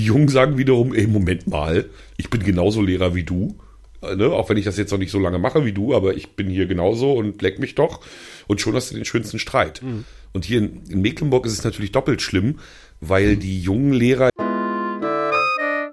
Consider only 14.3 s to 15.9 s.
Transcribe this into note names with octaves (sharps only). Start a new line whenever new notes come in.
G#3 B3 E4 F4
D3 E4 E5
C5 D#6 E6
D4 D#5